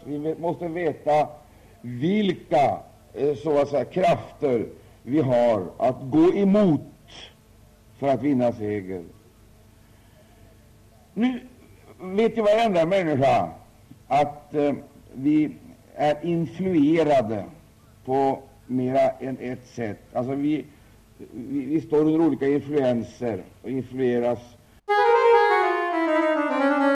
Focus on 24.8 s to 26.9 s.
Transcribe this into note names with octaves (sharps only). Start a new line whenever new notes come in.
G#4
B4
A#4
C5
A#4
G#4
F#4
F4
E4
D#4
E4
D#4
D4
C4
C#4
D4
C#4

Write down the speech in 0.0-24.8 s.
Vi måste veta vilka eh, så att säga, krafter vi har att gå emot för att vinna seger. Nu vet ju varenda människa att eh, vi är influerade på mera än ett sätt. Alltså vi, vi, vi står under olika influenser och influeras